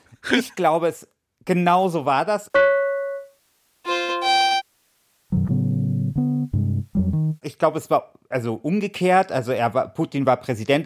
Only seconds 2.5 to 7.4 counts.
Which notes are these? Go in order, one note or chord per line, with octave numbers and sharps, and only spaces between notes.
C#5 C#6 F#6 B6
F4 C5
G5
F#2 B2 D#3 F#3
A2 C#3 F#3 B3
D3 B3
G2 C3 G#3
F2 F#3 G3
D#3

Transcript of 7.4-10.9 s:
Ich glaube, es war also umgekehrt. Also er war, Putin war Präsident.